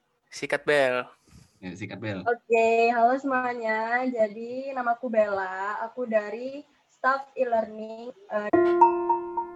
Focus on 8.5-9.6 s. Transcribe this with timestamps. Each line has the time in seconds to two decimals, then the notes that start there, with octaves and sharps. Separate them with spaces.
8.53 F4 E5
8.81 A#5
9.09 A#5
9.37 A#5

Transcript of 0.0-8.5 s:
Sikat bel. Ya, sikat Bel. Oke, halo semuanya. Jadi namaku Bella. Aku dari Staff E-Learning eh,